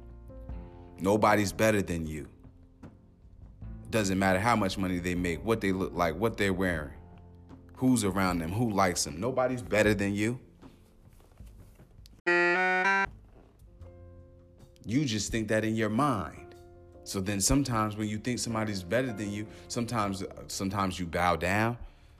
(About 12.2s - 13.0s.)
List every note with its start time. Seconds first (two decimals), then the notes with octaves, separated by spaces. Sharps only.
12.27 F3
12.55 F#3
12.84 G3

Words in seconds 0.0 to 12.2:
Nobody's better than you. Doesn't matter how much money they make, what they look like, what they're wearing, who's around them, who likes them. Nobody's better than you.